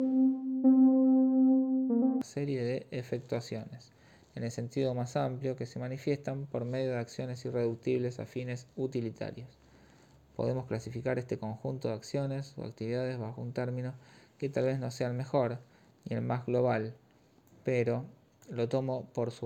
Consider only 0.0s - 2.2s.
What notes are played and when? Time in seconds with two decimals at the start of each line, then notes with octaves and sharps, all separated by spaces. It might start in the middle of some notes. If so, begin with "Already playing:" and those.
Already playing: C4
0.64 C4
1.89 A#3
2.02 C4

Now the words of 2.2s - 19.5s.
serie de efectuaciones, en el sentido más amplio, que se manifiestan por medio de acciones irreductibles a fines utilitarios. Podemos clasificar este conjunto de acciones o actividades bajo un término que tal vez no sea el mejor ni el más global, pero lo tomo por su